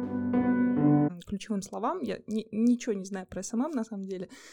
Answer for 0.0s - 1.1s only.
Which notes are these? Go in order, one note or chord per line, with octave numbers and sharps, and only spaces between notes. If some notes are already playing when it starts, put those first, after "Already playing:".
Already playing: G2 B3
B3
D3